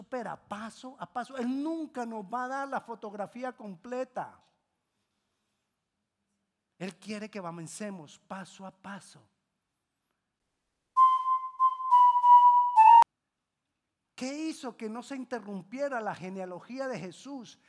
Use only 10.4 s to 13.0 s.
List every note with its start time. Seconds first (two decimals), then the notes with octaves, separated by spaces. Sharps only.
10.97 C6
11.60 C6
11.91 B5
12.23 B5
12.76 A5
12.86 A#5